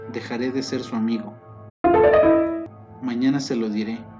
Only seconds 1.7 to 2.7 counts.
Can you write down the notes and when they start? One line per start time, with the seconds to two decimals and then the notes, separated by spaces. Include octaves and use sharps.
1.84 F4
1.94 A4
2.04 D5
2.13 D#5
2.23 E4